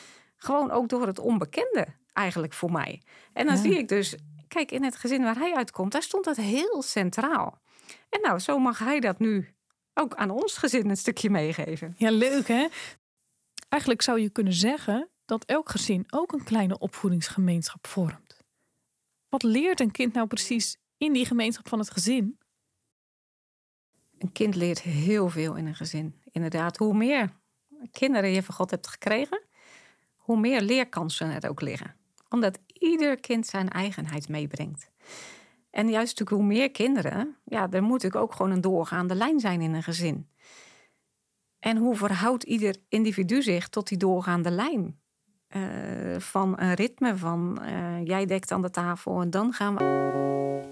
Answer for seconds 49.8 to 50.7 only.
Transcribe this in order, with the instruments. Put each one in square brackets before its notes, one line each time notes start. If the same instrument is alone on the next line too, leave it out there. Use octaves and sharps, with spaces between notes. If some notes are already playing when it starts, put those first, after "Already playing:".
Already playing: [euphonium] C#3 [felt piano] F#4
[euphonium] C#3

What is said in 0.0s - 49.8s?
Gewoon ook door het onbekende, eigenlijk voor mij. En dan zie ik dus, kijk, in het gezin waar hij uitkomt, daar stond dat heel centraal. En nou, zo mag hij dat nu ook aan ons gezin een stukje meegeven. Ja, leuk hè? Eigenlijk zou je kunnen zeggen dat elk gezin ook een kleine opvoedingsgemeenschap vormt. Wat leert een kind nou precies in die gemeenschap van het gezin? Een kind leert heel veel in een gezin. Inderdaad, hoe meer kinderen je van God hebt gekregen, hoe meer leerkansen er ook liggen. Omdat ieder kind zijn eigenheid meebrengt. En juist natuurlijk hoe meer kinderen, ja, er moet ook gewoon een doorgaande lijn zijn in een gezin. En hoe verhoudt ieder individu zich tot die doorgaande lijn? Uh, van een ritme van uh, jij dekt aan de tafel en dan gaan we